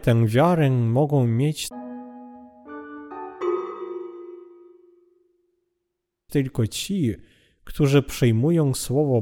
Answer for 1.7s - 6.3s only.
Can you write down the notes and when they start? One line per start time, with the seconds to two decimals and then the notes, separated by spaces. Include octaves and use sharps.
1.71 B3 D#5 G#5
2.65 D4 A4 D6 F#6
3.11 F#4 G5 A5 D#6
3.41 F4 F#4 G#4 A#4 C6 D#6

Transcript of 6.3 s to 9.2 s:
tylko ci, którzy przyjmują Słowo